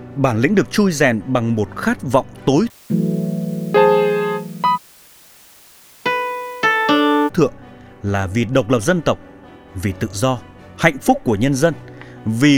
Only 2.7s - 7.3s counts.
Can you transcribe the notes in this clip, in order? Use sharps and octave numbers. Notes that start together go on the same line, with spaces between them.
E3 F#3 A3
G#4 C5 A5
B5 D#6
B4
A4
D4